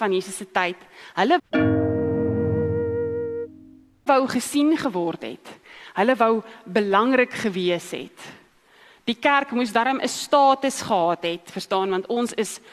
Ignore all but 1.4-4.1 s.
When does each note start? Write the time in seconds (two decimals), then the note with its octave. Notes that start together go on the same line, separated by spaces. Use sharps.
1.53 F#2 A2 D#3 C4 D#4 A#4 D#5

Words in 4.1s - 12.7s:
wou gesien geword het. Hulle wou belangrik gewees het. Die kerk moes darm 'n status gehad het, verstaan, want ons is